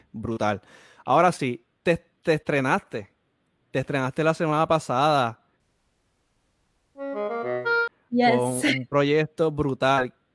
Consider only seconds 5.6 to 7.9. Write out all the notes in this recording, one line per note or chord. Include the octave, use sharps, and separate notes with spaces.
C#4
G#3
A#3
B2
A#4